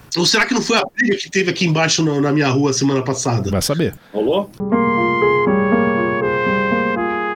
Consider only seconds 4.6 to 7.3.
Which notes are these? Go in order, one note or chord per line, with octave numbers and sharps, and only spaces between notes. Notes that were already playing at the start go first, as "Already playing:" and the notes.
Already playing: G3 G#4
A#3 C6
F4
G#4
G3 C#5
A#3
F4
G#4 C5
G3
A#3
F4 G#4